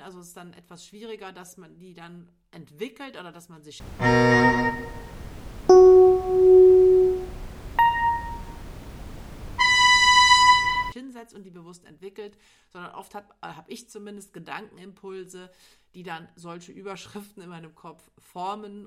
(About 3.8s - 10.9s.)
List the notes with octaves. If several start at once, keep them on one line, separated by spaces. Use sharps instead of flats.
B2 A#4
F#4
A#5
B5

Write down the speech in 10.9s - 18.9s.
hinsetzt und die bewusst entwickelt, sondern oft habe hab ich zumindest Gedankenimpulse, die dann solche Überschriften in meinem Kopf formen.